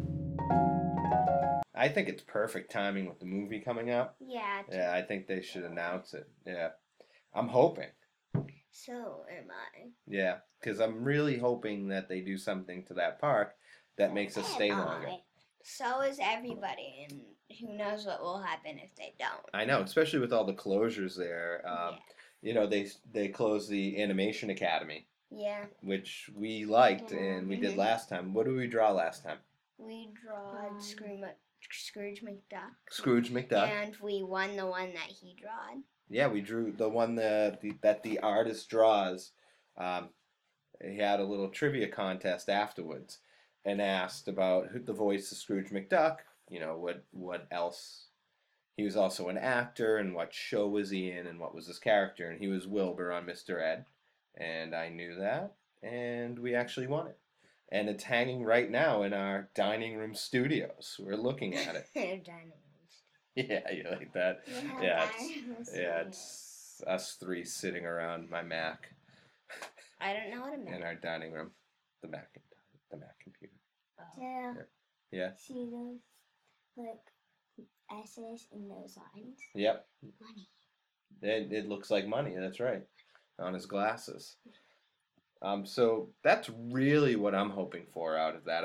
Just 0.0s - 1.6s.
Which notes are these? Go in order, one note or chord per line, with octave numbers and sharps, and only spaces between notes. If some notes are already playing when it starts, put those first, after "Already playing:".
Already playing: F1 D#2 C#3 F3
A#5
F2 D#3 F#3 F5 G#5
A#5
G#5
D#5 F#5
C#5 F5
F5 G#5